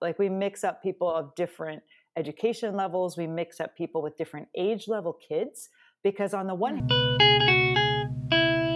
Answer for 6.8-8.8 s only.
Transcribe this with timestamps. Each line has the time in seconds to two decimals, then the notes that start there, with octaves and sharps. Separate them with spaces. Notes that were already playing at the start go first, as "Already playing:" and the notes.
Already playing: C#2 B2
6.91 B4
7.20 G#4
7.40 G#4
7.48 F#4
7.76 G#4
8.32 E4